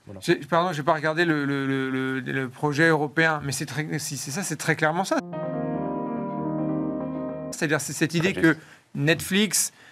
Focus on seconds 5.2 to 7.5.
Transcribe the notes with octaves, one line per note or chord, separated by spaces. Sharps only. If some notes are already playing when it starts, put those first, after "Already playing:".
Already playing: F3
D#3 D#4
C4
D#2 A#3
A#3
D#2 G3
G3
D#2
A#3
D#3 G3
A#3
D#2
D#4
D#3 C4
G4
D#2 D#4
D#4
D#3 C4
D#4
D#3
C4